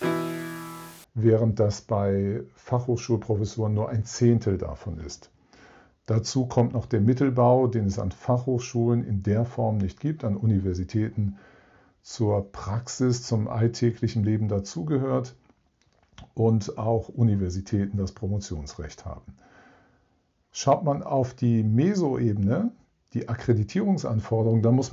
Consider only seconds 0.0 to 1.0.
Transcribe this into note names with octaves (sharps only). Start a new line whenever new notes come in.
B2 E3 E4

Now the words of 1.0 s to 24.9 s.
während das bei Fachhochschulprofessuren nur ein Zehntel davon ist. Dazu kommt noch der Mittelbau, den es an Fachhochschulen in der Form nicht gibt, an Universitäten zur Praxis, zum alltäglichen Leben dazugehört und auch Universitäten das Promotionsrecht haben. Schaut man auf die Mesoebene, die Akkreditierungsanforderungen, dann muss